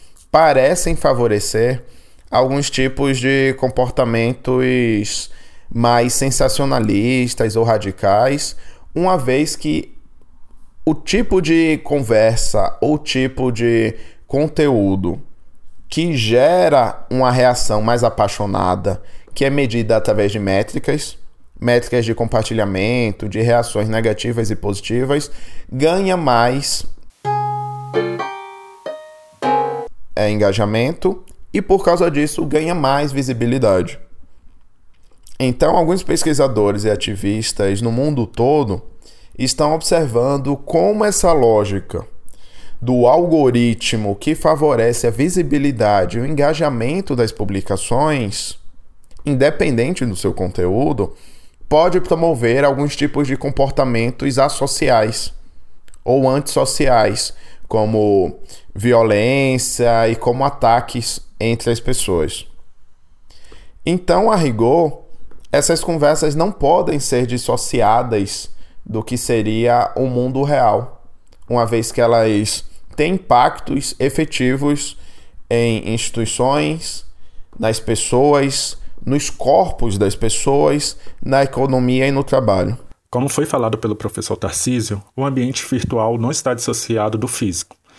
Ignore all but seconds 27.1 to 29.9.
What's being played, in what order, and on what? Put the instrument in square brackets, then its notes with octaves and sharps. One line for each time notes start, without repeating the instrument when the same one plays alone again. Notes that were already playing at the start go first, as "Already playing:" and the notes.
[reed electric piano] C3 [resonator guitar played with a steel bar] G#4
[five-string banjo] G3 F4 A4
[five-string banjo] G4 [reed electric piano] A#5 C#6
[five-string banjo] D#5
[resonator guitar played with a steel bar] C#3 C4 G#5 [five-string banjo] B3 A#4 [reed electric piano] G#4 C5